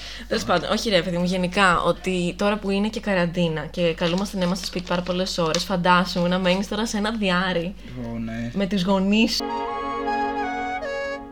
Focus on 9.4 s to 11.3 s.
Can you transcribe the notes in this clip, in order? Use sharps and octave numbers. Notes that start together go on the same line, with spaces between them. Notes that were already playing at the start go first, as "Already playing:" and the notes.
Already playing: A#3 C#4 G#4
A#5
C#6
G#5
G#5
F#5
D#5
C#5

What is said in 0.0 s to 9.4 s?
Τέλος πάντων, όχι ρε παιδί μου, γενικά ότι τώρα που είναι και καραντίνα και καλούμαστε να είμαστε σπίτι πάρα πολλές ώρες, φαντάσου να μένεις τώρα σε ένα διάρρη Ω, ναι. με τις γονείς